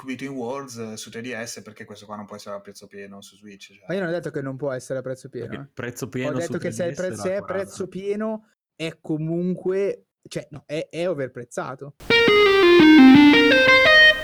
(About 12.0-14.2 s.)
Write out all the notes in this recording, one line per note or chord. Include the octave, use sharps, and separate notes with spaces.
A#4
G#4
G4
F4
D#4
C4
D4
A#4
C5
C5
D#5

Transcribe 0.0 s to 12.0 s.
Between Worlds eh, su 3DS, perché questo qua non può essere a prezzo pieno su Switch. Cioè. Ma io non ho detto che non può essere a prezzo pieno. Perché eh. prezzo pieno Ho detto su che se, il 3DS prezzo era è 40. prezzo pieno è comunque cioè no, è, è overprezzato.